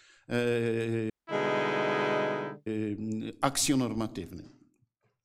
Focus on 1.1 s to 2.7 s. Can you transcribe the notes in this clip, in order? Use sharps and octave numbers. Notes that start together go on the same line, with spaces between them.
B2 D3 G3 G#3 D#4 E4